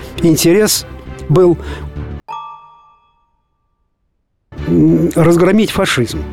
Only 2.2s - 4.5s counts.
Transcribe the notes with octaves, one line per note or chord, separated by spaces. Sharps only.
A5 A#5 D6